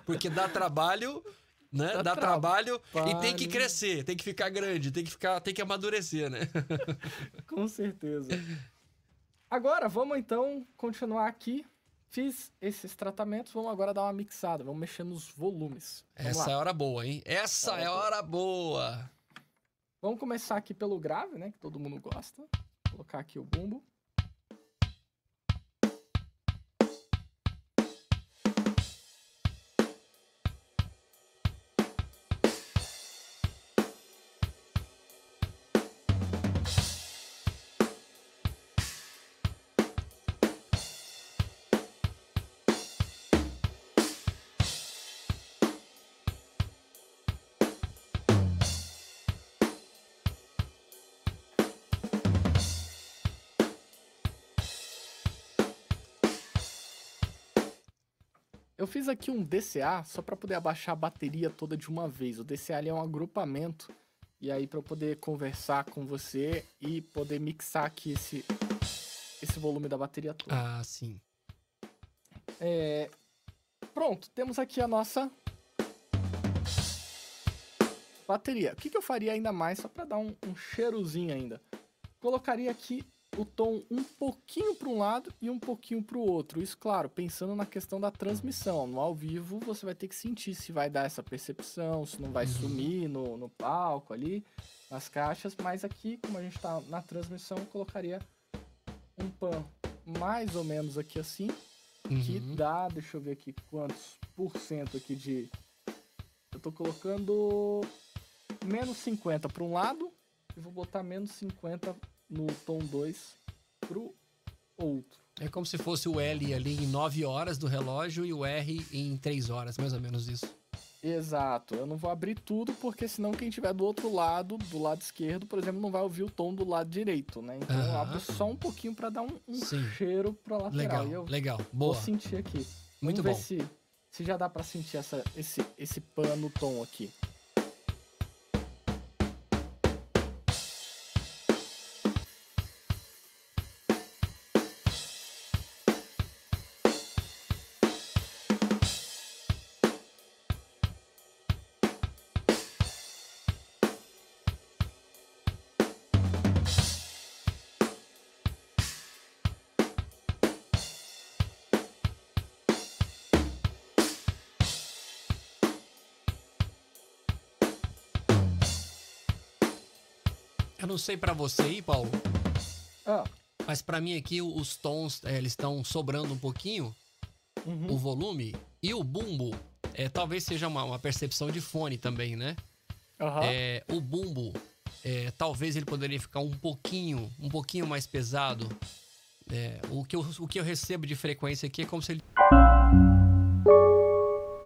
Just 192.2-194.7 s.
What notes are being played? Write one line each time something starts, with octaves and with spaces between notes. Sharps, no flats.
D5 F#5 G5 B5 C6 F#6
A#1 C#4 F5 E6 F#6
F#2
G#4 D5 C#6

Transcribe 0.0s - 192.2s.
Porque dá trabalho, né? Dá, Dá trabalho, e tem que crescer, tem que ficar grande, tem que ficar, tem que amadurecer, né? Com certeza. Agora, vamos então continuar aqui. Fiz esses tratamentos, vamos agora dar uma mixada, vamos mexer nos volumes. Vamos Essa lá. é a hora boa, hein? Essa Hora é a boa. hora boa. Vamos começar aqui pelo grave, né? Que todo mundo gosta. Vou colocar aqui o bumbo. Eu fiz aqui um DCA só para poder abaixar a bateria toda de uma vez. O DCA é um agrupamento e aí para eu poder conversar com você e poder mixar aqui esse esse volume da bateria toda. Ah, sim. É, Pronto, temos aqui a nossa bateria. O que, que eu faria ainda mais só para dar um, um cheirozinho ainda? Colocaria aqui o tom um pouquinho para um lado e um pouquinho para o outro. Isso, claro, pensando na questão da transmissão. No ao vivo, você vai ter que sentir se vai dar essa percepção, se não vai sumir no, no palco ali, nas caixas. Mas aqui, como a gente está na transmissão, eu colocaria um pan mais ou menos aqui assim que Uhum. dá, deixa eu ver aqui quantos por cento aqui de. Eu tô colocando menos 50 para um lado e vou botar menos 50 no tom 2 pro outro. É como se fosse o L ali em 9 horas do relógio e o R em 3 horas, mais ou menos isso. Exato, eu não vou abrir tudo porque senão quem tiver do outro lado, do lado esquerdo, por exemplo, não vai ouvir o tom do lado direito, né? Então eu abro só um pouquinho para dar um, um cheiro pra lateral. Legal, legal. vou Boa. sentir aqui. Muito Vamos bom. ver se, se já dá pra sentir essa, esse, esse pan no tom aqui. Eu não sei pra você aí, Paulo, Ah, mas pra mim aqui os tons, é, eles estão sobrando um pouquinho, uhum. o volume e o bumbo. É, talvez seja uma, uma percepção de fone também, né? Aham. É, o bumbo, é, talvez ele poderia ficar um pouquinho, um pouquinho mais pesado. É, o, que eu, o que eu recebo de frequência aqui é como se ele